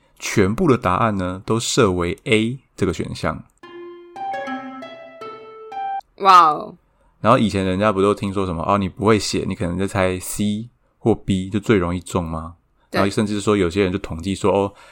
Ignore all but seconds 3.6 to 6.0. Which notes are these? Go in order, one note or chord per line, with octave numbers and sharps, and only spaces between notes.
F4
G5
C#5
C4
E5
A4
G5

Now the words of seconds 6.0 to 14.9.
哇哦！然后以前人家不都听说什么哦，你不会写，你可能就猜 C 或 B 就最容易中吗？然后甚至说有些人就统计说哦，